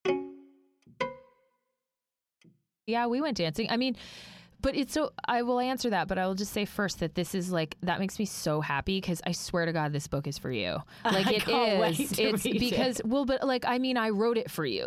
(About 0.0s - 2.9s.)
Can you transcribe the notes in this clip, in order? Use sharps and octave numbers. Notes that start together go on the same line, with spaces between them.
C#4 F#4
B4 C5